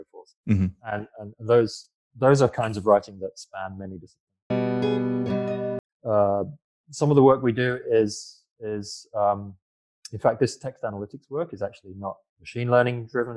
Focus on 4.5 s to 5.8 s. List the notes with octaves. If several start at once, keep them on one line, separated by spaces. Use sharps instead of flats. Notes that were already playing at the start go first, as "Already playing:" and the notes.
Already playing: B2 G3 B3
G#4
B2 G3 B3 C#5
D#5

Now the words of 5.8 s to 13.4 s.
Uh, some of the work we do is, is, um, in fact, this text analytics work is actually not machine learning driven.